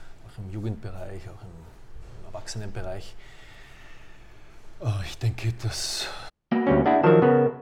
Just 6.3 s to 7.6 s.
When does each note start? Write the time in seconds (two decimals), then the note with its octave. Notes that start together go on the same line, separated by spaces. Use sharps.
6.52 A#3 B3 F#4
6.67 D2 G3 C#4
6.86 D4 E4 G#4 F#5
7.03 D#3 F3 F#3 A#4 A5
7.22 C#3 B3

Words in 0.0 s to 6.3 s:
auch im Jugendbereich, auch im Erwachsenenbereich. Äh, ich denke, dass